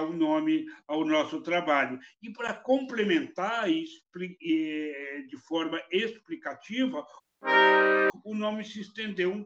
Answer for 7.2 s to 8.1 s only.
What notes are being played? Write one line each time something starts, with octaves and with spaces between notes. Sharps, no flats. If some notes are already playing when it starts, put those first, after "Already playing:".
G3 C4 D#4 A#4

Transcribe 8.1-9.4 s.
o nome se estendeu um